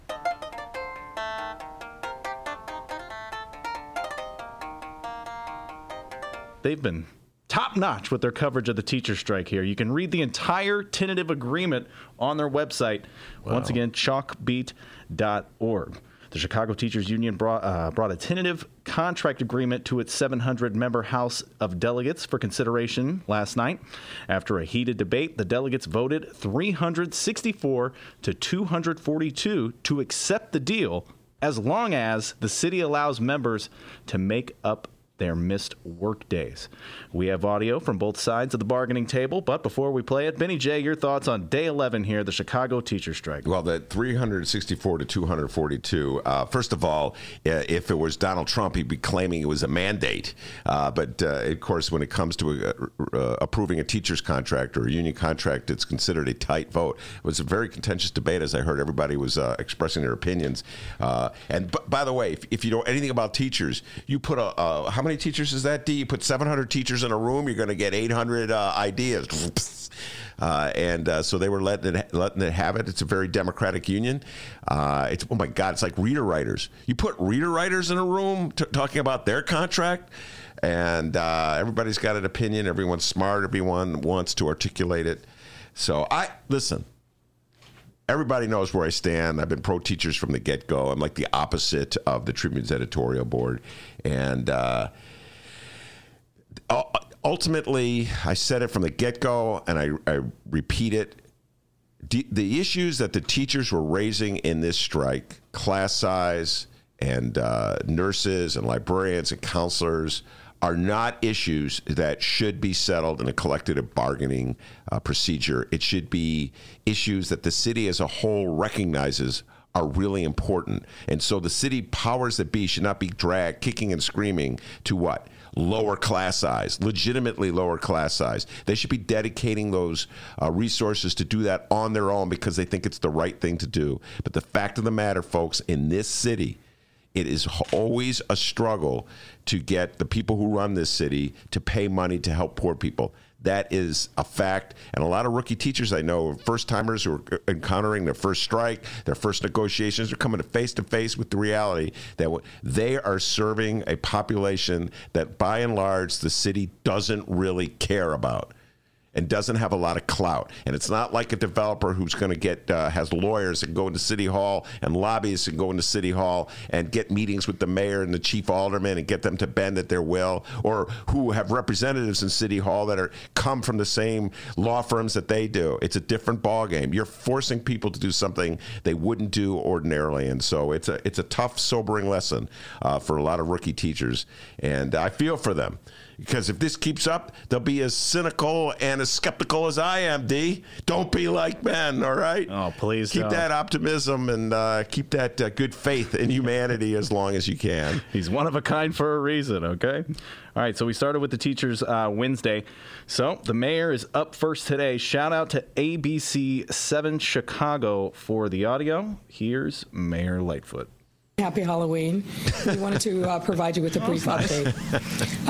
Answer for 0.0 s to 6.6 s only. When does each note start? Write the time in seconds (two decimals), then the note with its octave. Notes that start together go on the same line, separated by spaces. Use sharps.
0.09 D3 D#5
0.25 F5
0.31 D3
0.42 D#5
0.52 A#3
0.58 D5
0.74 D3 C5
0.96 D3
1.17 A3
1.38 D#3
1.60 D#3
1.81 A#3
2.03 C3 A#4
2.24 C3 G4
2.46 A3 D4
2.68 C3 D#4
2.89 C3 D#4
2.99 F4
3.10 A3
3.32 A3 A4
3.53 D3
3.64 A#4
3.75 D3
3.96 C3 F5
4.04 D#5
4.11 D5
4.18 C3 D#5
4.39 A#3
4.61 D#3
4.82 D#3
5.04 A#3
5.26 A#3
5.47 D#3
5.69 D#3
5.90 C3 D#5
6.11 C3
6.22 D5
6.33 A#3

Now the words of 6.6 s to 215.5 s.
They've been top notch with their coverage of the teacher strike here. You can read the entire tentative agreement on their website. Wow. Once again, chalkbeat.org. The Chicago Teachers Union brought, uh, brought a tentative contract agreement to its 700 member House of Delegates for consideration last night. After a heated debate, the delegates voted 364 to 242 to accept the deal as long as the city allows members to make up their missed work days. We have audio from both sides of the bargaining table, but before we play it, Benny J, your thoughts on day 11 here, the Chicago teacher strike. Well, the 364 to 242, uh, first of all, uh, if it was Donald Trump, he'd be claiming it was a mandate. Uh, but uh, of course, when it comes to uh, uh, approving a teacher's contract or a union contract, it's considered a tight vote. It was a very contentious debate, as I heard everybody was expressing their opinions. and b- by the way, if, if, you know anything about teachers, you put a how many teachers is that, D? You put 700 teachers in a room, you're going to get 800 uh, ideas. Uh, and uh, so they were letting it, letting it have it. It's a very democratic union. Uh, it's oh my god, it's like reader writers. You put reader writers in a room t- talking about their contract, and uh, everybody's got an opinion. Everyone's smart. Everyone wants to articulate it. So I listen everybody knows where I stand. I've been pro teachers from the get go. I'm like the opposite of the Tribune's editorial board. And uh, ultimately, I said it from the get go, and I, I repeat it. The issues that the teachers were raising in this strike class size and uh, nurses and librarians and counselors are not issues that should be settled in a collective bargaining uh, procedure. It should be issues that the city as a whole recognizes are really important. And so the city powers that be should not be dragged kicking and screaming to what? Lower class size, legitimately lower class size. They should be dedicating those uh, resources to do that on their own because they think it's the right thing to do. But the fact of the matter, folks, in this city, it is always a struggle to get the people who run this city to pay money to help poor people. That is a fact. And a lot of rookie teachers I know, first timers who are encountering their first strike, their first negotiations, are coming to face to face with the reality that they are serving a population that by and large the city doesn't really care about. And doesn't have a lot of clout. And it's not like a developer who's going to get uh, has lawyers and go into city hall and lobbyists and go into city hall and get meetings with the mayor and the chief alderman and get them to bend at their will, or who have representatives in city hall that are come from the same law firms that they do. It's a different ballgame. You're forcing people to do something they wouldn't do ordinarily, and so it's a it's a tough, sobering lesson uh, for a lot of rookie teachers. And I feel for them because if this keeps up, they'll be as cynical and as skeptical as I am. D, don't be like Ben. All right. Oh, please keep don't. that optimism and uh, keep that uh, good faith in humanity as long as you can. He's one of a kind for a reason, okay? All right, so we started with the teachers uh, Wednesday. So the mayor is up first today. Shout out to ABC 7 Chicago for the audio. Here's Mayor Lightfoot. Happy Halloween. We wanted to uh, provide you with a brief update.